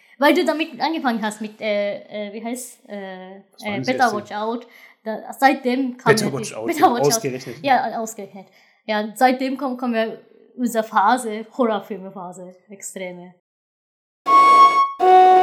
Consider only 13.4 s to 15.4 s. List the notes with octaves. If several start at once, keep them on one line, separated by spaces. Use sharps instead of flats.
C#6
F#4